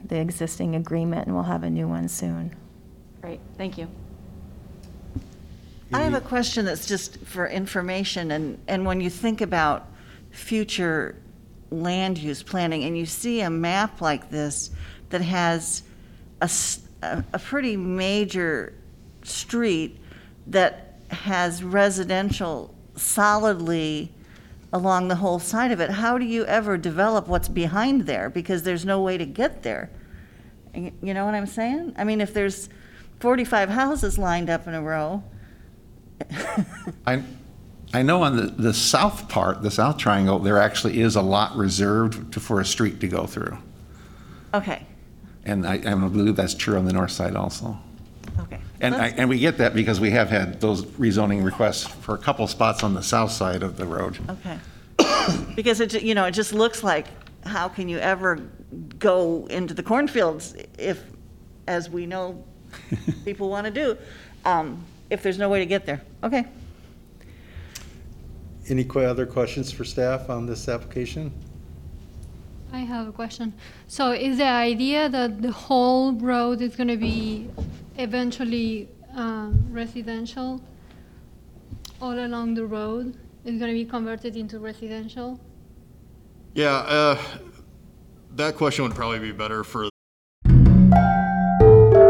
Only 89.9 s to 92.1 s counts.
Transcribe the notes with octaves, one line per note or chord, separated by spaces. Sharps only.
D1 B2
F#3
F5 G5
A2 A4
G4 E5